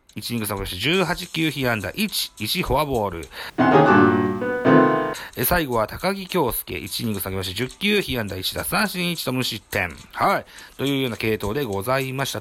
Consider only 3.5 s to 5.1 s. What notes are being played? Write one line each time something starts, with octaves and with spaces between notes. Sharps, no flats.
E2 C3 F#5 C6
D#3 A#3 C#4 G4 G#4 D#6
G2 A#2 F#4 A5 D6 F#6
B3
C3 D#3 F3 A3 B3 C4